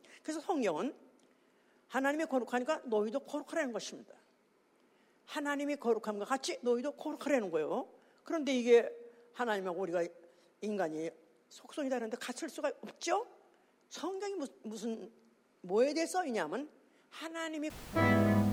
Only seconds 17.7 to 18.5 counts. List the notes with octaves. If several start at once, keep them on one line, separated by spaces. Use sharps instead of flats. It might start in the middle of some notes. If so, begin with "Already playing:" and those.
G#2 G3 B3 E4